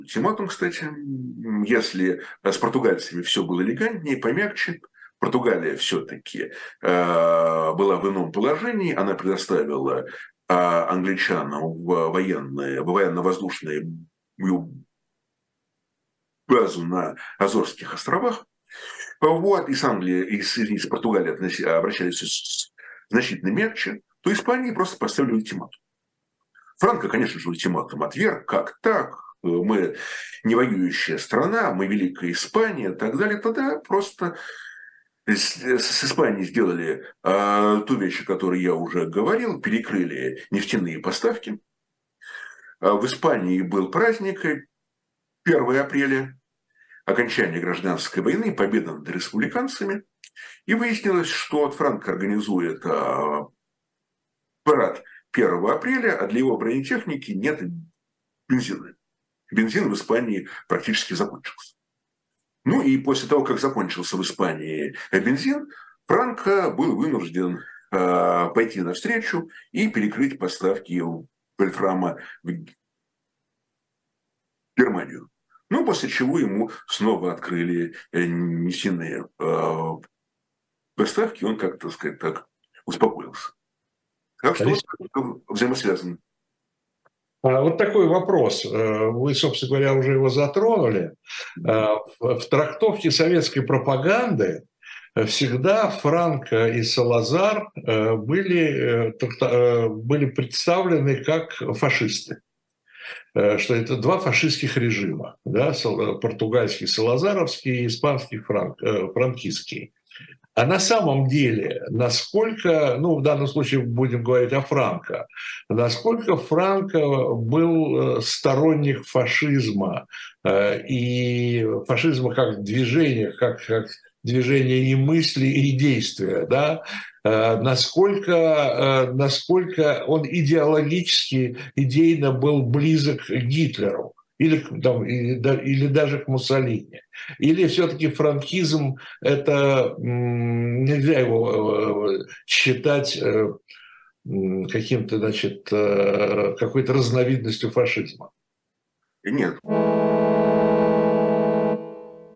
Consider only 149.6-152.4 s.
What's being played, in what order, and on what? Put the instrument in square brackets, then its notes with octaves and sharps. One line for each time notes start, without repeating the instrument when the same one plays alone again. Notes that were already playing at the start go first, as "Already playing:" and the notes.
[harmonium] E3 G#3 A3